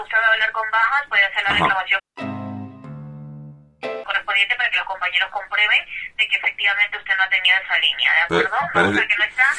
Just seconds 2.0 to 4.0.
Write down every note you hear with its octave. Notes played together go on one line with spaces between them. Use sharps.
G#2 C3 D#5 E5 B5
D2
A4 C5 D5 E5 G5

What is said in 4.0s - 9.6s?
correspondiente para que los compañeros comprueben de que efectivamente usted no ha tenido esa línea, ¿de acuerdo? parece- O sea, que no está,